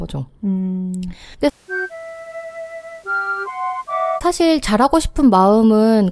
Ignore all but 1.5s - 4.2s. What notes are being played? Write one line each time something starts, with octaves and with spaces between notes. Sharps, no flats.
F#4 G6
E5
G4 F6
F#5 C6
D#5 E5 F#5 D6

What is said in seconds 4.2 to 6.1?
사실 잘하고 싶은 마음은